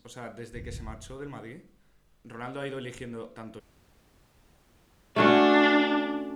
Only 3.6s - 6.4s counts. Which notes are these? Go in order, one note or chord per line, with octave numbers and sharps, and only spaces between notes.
A3 C#4 D4 F#4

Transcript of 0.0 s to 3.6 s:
o sea, desde que se marchó del Madrid, Ronaldo ha ido eligiendo tanto